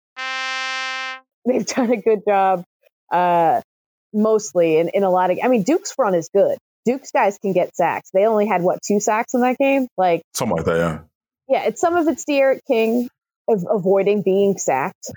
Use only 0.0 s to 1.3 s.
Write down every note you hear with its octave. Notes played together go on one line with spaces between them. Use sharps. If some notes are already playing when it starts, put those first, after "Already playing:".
C4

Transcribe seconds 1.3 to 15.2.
They've done a good job, uh, mostly in, in a lot of. I mean, Duke's front is good. Duke's guys can get sacks. They only had what two sacks in that game, like something like that. Yeah, yeah. It's some of it's D'Eriq King of avoiding being sacked.